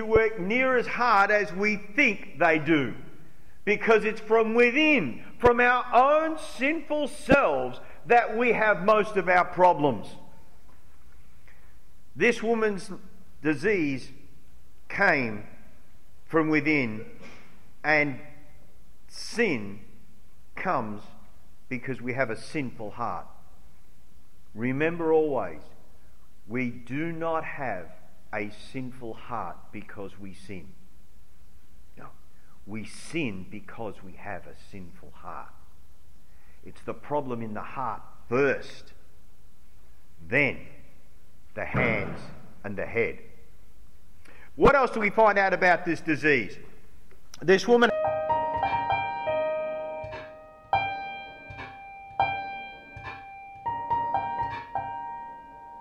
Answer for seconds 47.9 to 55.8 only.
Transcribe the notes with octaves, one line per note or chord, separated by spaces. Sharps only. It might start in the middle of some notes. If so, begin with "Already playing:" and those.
Already playing: D#5
G5
A#5
A#5
G5
A#5
G5
D#5
G5
G5
A#5
A#5
G5
A#5
G5